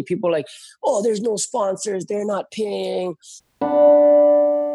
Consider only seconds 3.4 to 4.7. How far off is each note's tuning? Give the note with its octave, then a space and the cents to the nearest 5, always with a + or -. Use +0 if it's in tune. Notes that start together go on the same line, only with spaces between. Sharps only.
D4 +0 F#5 +0 B5 +0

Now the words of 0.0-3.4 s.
People like, oh, there's no sponsors, they're not paying.